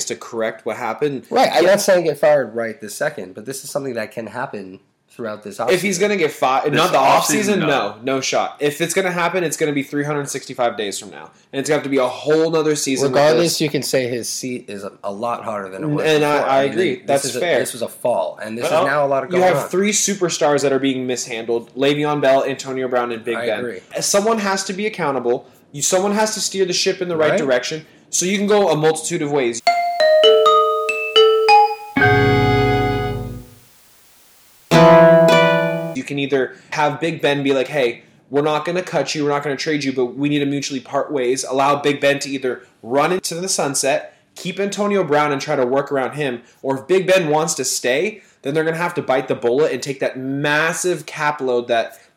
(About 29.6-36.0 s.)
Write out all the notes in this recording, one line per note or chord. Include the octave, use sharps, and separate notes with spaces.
F5
D#5
A4
D#6
E7
A4
G#5
G#1 B2 C#4 G#4 F#5 G6
E3 F3 E4 B4
B4 D5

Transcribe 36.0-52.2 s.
You can either have Big Ben be like, "Hey, we're not going to cut you. We're not going to trade you, but we need to mutually part ways." Allow Big Ben to either run into the sunset, keep Antonio Brown, and try to work around him, or if Big Ben wants to stay, then they're going to have to bite the bullet and take that massive cap load that